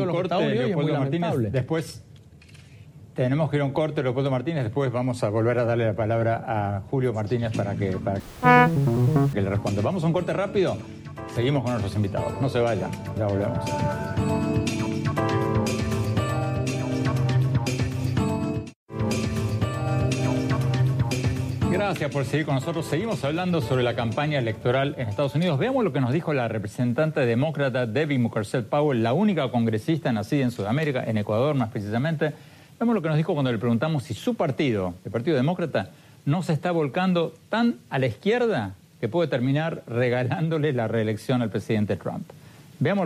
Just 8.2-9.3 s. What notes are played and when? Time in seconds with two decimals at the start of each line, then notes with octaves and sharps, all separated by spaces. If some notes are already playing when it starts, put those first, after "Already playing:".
8.44 D#3 B3
8.56 D#3
8.66 E3
8.76 C#3
8.87 A#2
8.97 B2
9.08 D#3
9.16 C#3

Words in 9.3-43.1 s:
que le responda. Vamos a un corte rápido. Seguimos con nuestros invitados. No se vayan, ya volvemos. Gracias por seguir con nosotros. Seguimos hablando sobre la campaña electoral en Estados Unidos. Veamos lo que nos dijo la representante demócrata Debbie Mukasey Powell, la única congresista nacida en Sudamérica, en Ecuador más precisamente. Veamos lo que nos dijo cuando le preguntamos si su partido, el Partido Demócrata, no se está volcando tan a la izquierda que puede terminar regalándole la reelección al presidente Trump. Veamos